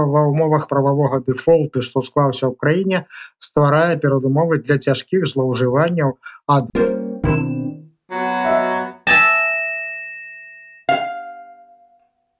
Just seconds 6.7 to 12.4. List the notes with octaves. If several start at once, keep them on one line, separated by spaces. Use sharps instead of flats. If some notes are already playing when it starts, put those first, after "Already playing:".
G3 A#3 C#4 F4 A#4 C5
B2 D#3 C4 D4 E4 E7
F#3 B3 F#4
D#5 E5
E5 G#5 A5 A#6 E7
F5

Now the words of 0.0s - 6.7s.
ва ўмовах прававога дэфолты што склаўся ў краіне стварае перадумовы для цяжкіх злоўжыванняў ад